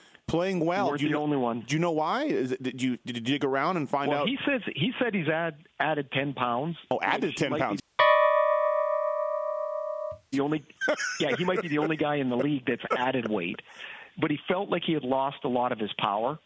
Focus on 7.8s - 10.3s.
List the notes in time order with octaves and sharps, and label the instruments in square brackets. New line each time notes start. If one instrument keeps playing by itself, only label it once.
[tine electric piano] D5 D#5 B5 C#6 D6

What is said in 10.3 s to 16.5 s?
The only, yeah, he might be the only guy in the league that's added weight. But he felt like he had lost a lot of his power.